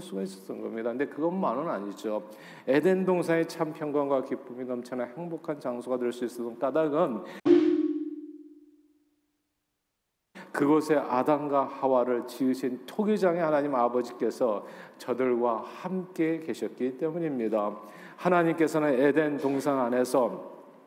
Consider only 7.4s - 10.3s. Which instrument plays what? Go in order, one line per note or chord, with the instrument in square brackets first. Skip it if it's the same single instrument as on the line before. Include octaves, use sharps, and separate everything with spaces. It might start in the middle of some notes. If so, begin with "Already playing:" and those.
[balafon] D4 D#4 F4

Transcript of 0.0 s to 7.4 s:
수가 있었던 겁니다. 근데 그것만은 아니죠. 에덴 동산의 참 평강과 기쁨이 넘치는 행복한 장소가 될 수 있었던 까닭은